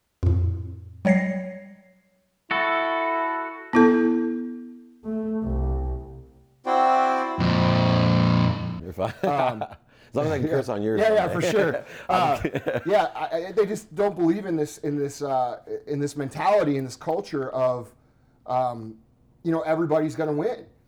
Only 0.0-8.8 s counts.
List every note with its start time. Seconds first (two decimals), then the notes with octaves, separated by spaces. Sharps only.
0.23 F2 A2
1.05 F#3 G3 C#5 A#6 C7
2.51 E4 F#4 A4
3.73 B3 E4 A4
5.04 A3
5.43 C2
6.66 C4 E4 F#4 C5 D5 G5
7.39 F2 A#2